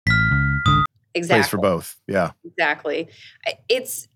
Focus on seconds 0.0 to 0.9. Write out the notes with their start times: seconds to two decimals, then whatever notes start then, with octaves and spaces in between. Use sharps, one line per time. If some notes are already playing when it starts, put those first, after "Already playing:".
0.07 A1 F6 B6
0.31 C#2
0.66 G#1 C#2 D3 D#6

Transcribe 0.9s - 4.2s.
exactly place for both. Yeah, exactly. It's